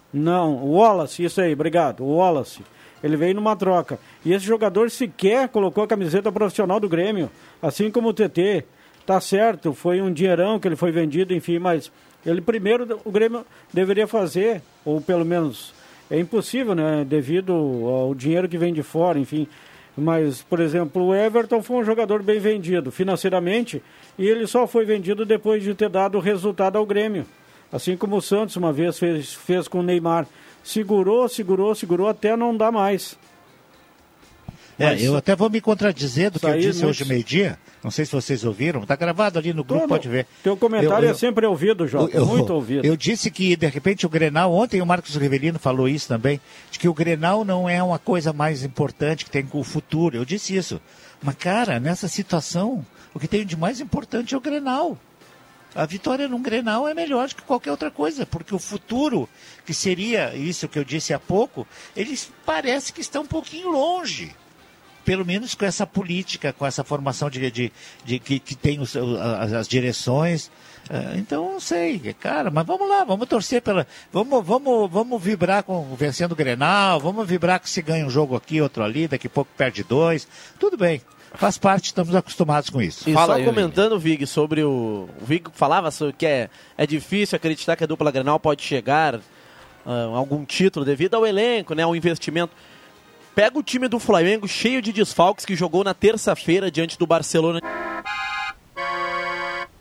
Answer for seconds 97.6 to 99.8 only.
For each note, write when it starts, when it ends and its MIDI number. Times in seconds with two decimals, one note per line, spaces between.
97.62 97.99 56
97.62 97.99 60
97.62 97.99 64
97.62 97.99 65
98.06 98.49 79
98.06 98.49 80
98.06 98.49 84
98.06 98.49 87
98.06 98.49 89
98.06 98.49 90
98.77 99.63 53
98.77 99.63 65
98.77 99.63 73
98.77 99.63 83
98.77 99.63 85
98.77 99.63 91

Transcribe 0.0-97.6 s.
Não, o Wallace, isso aí, obrigado, o Wallace. Ele veio numa troca. E esse jogador sequer colocou a camiseta profissional do Grêmio, assim como o TT. Tá certo, foi um dinheirão que ele foi vendido, enfim, mas ele primeiro o Grêmio deveria fazer, ou pelo menos é impossível, né, devido ao dinheiro que vem de fora, enfim. Mas, por exemplo, o Everton foi um jogador bem vendido financeiramente e ele só foi vendido depois de ter dado resultado ao Grêmio. Assim como o Santos uma vez fez, fez com o Neymar. Segurou, segurou, segurou até não dar mais. É, Mas- eu até vou me contradizer do que eu disse hoje meio-dia. Não sei se vocês ouviram. Tá gravado ali no grupo, Todo- pode ver. Teu comentário Eu- eu- é sempre ouvido, Jota. Muito ouvido. Eu disse que, de repente, o Grenal, ontem o Marcos Rivelino falou isso também, de que o Grenal não é uma coisa mais importante que tem com o futuro. Eu disse isso. Mas, cara, nessa situação, o que tem de mais importante é o Grenal. A vitória num Grenal é melhor do que qualquer outra coisa, porque o futuro, que seria isso que eu disse há pouco, eles parece que estão um pouquinho longe pelo menos com essa política, com essa formação de, de, de que, que tem os- as, as direções. Ah, então, não sei, cara, mas vamos lá, vamos torcer pela. Vamos, vamos, vamos vibrar com vencendo o Grenal, vamos vibrar que se ganha um jogo aqui, outro ali, daqui a pouco perde dois. Tudo bem, faz parte, estamos acostumados com isso. E Fala só aí, comentando, Vig, sobre o. O Vig falava sobre que é, é difícil acreditar que a dupla Grenal pode chegar ah, a algum título devido ao elenco, né? Ao investimento. Pega o time do Flamengo cheio de desfalques que jogou na terça-feira diante do Barcelona